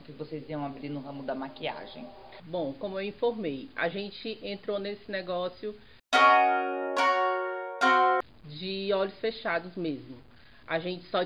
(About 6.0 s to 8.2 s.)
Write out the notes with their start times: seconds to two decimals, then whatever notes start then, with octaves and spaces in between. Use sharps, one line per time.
6.13 C#4 F#4 A#4 D#5
6.97 F#4 A#4 C#5
7.81 C4 F#4 C5 F5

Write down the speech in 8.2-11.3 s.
de olhos fechados mesmo. A gente só